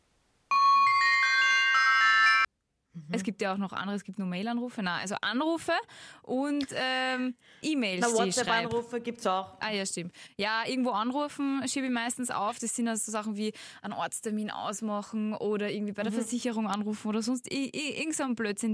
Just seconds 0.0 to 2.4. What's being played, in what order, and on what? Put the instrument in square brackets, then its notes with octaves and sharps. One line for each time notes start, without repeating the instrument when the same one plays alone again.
[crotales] C#6
C7
A#6
G6
F7
E6
A6
D7